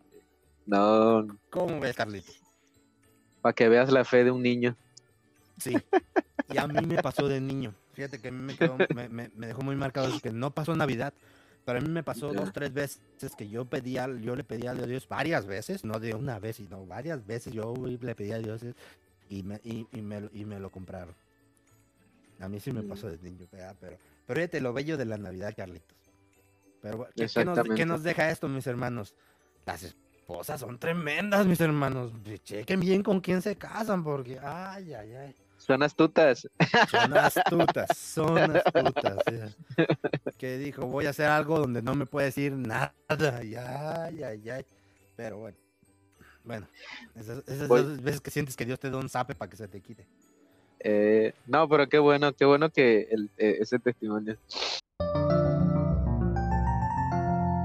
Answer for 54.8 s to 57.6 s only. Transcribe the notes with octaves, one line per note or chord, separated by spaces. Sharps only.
F2 D5
D3 D5
F3 E5
F2
F2
D3
C2
A#2
F3
C2 G5
C2 A5
A#2 A#5
F2 A5
A#5
C3 A5
F3 F5
F2